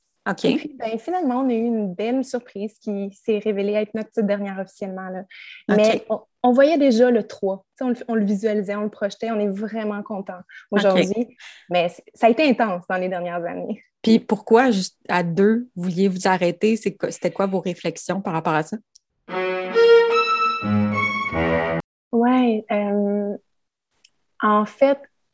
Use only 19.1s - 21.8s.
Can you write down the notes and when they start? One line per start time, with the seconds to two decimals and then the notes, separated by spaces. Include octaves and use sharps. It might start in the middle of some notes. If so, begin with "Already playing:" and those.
19.30 F#3
19.73 A#4
20.11 E6
20.62 G#2
20.95 C#6
21.32 E2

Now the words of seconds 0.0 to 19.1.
OK. Ben, finalement, on a eu une belle surprise qui s'est révélée être notre petite dernière officiellement. Là. Mais on, voyait déjà le 3. On le, on le, visualisait, on le projetait. On est vraiment content aujourd'hui. Mais ça a été intense dans les dernières années. Puis pourquoi, juste à deux, vouliez vous arrêter? C'était quoi vos réflexions par rapport à ça?